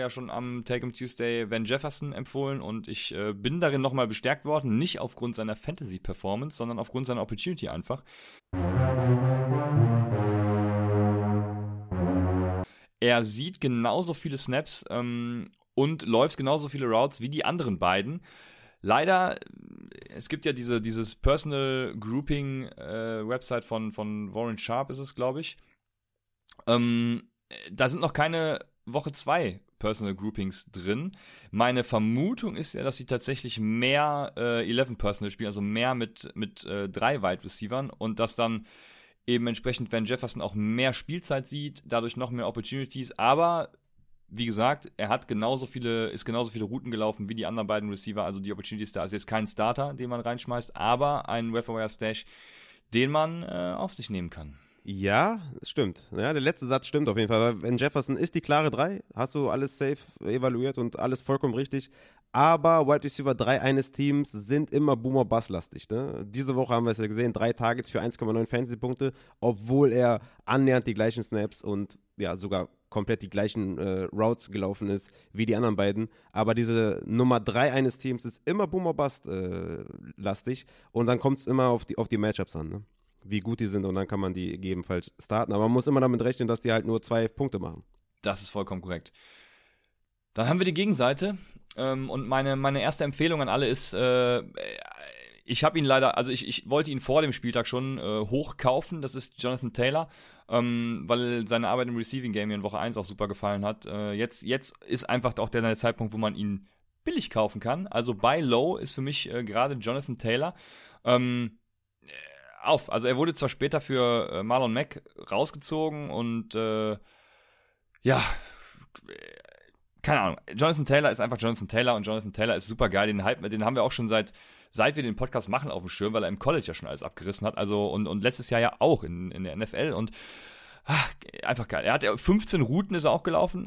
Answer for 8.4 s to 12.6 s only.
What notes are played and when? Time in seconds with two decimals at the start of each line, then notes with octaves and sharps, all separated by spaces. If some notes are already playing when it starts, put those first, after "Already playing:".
8.53 F#2
8.60 F2
8.68 F#2
8.76 C3
8.98 B2
9.21 C3
9.51 D3
9.76 A2
9.80 A#2
10.11 G#2
11.91 F#2
12.00 F2
12.07 F#2